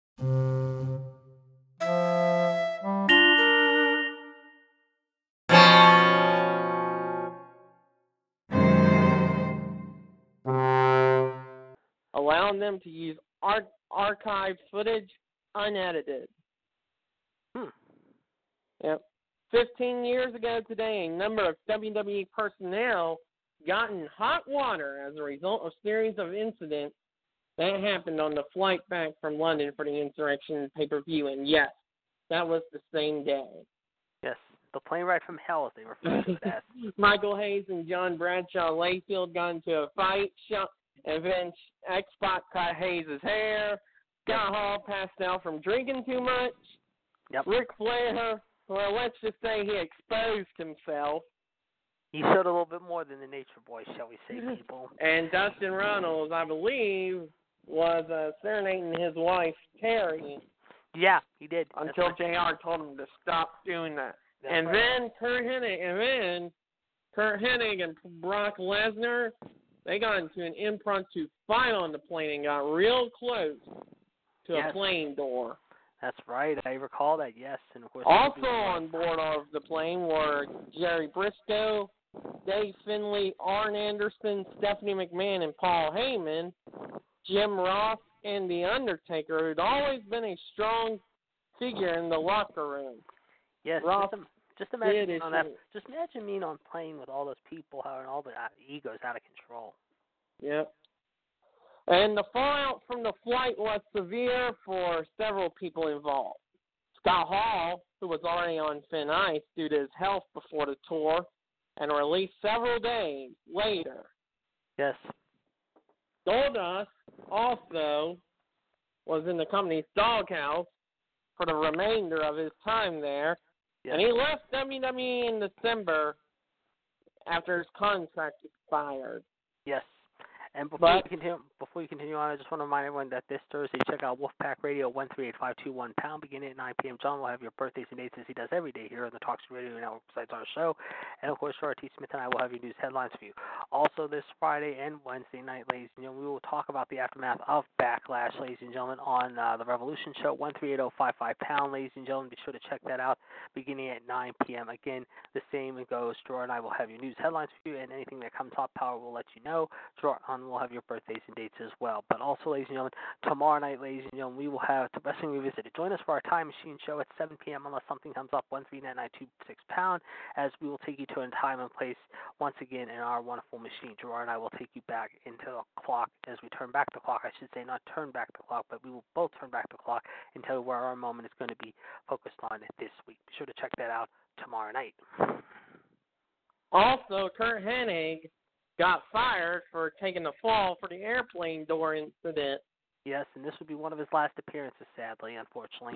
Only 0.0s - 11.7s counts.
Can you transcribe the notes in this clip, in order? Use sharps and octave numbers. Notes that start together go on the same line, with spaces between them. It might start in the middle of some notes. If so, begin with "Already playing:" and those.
C3
F3 E5
G3
D4 F4 A#6 F7 G7
A#4
B2 F3 C#4
F#2 C3 D#3 G#3 C5
C3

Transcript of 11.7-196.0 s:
allowing them to use ar- archived footage unedited. Hmm. Yep. 15 years ago today, a number of WWE personnel got in hot water as a result of a series of incidents that happened on the flight back from London for the insurrection pay-per-view. And yes, that was the same day. Yes, the plane ride from hell, as they refer to it as. Michael Hayes and John Bradshaw Layfield got into a fight. Shot, and then X Pac cut Hayes' hair. Scott Hall passed out from drinking too much. Yep. Ric Flair, well, let's just say he exposed himself. He showed a little bit more than the Nature Boy, shall we say, people. And Dustin Runnels, I believe, was uh, serenading his wife, Terry, Yeah, he did. Until. JR told him to stop doing that. That's and right. then Curt Hennig, and then Curt Hennig and Brock Lesnar, they got into an impromptu fight on the plane and got real close to Yes. a plane door. That's right. I recall that. Yes, and of course. Also on board of the plane were Jerry Brisco, Dave Finlay, Arn Anderson, Stephanie McMahon, and Paul Heyman, Jim Ross, and The Undertaker, who'd always been a strong figure in the locker room. Yes. Ross just, just imagine being on that. Just imagine being on plane with all those people and all the uh, egos out of control. Yep. And the fallout from the flight was severe for several people involved. Scott Hall, who was already on thin ice due to his health before the tour, and released several days later. Yes. Goldust also was in the company's doghouse for the remainder of his time there, Yes. and he left WWE in December after his contract expired. Yes. And before But- we continue, before you continue on, I just want to remind everyone that this Thursday, check out Wolfpack Radio one three eight five two one pound beginning at 9 p.m. John will have your birthdays and dates as he does every day here on the Talks Radio Network besides our show, and of course, R.T. Smith and I will have your news headlines for you. Also, this Friday and Wednesday night, ladies and gentlemen, we will talk about the aftermath of Backlash, ladies and gentlemen, on uh, the Revolution Show one three eight zero five five pound, ladies and gentlemen. Be sure to check that out beginning at 9 p.m. Again, the same goes. Draw and I will have your news headlines for you, and anything that comes up, Power will let you know. Draw on will have your birthdays and dates as well. But also, ladies and gentlemen, tomorrow night, ladies and gentlemen, we will have the Wrestling Revisited. Join us for our Time Machine show at 7 p.m. unless something comes up, 139926 pound, as we will take you to a time and place once again in our wonderful machine. Gerard and I will take you back into the clock as we turn back the clock. I should say not turn back the clock, but we will both turn back the clock and tell you where our moment is going to be focused on this week. Be sure to check that out tomorrow night. Also, Curt Hennig got fired for taking the fall for the airplane door incident. Yes, and this would be one of his last appearances, sadly, unfortunately.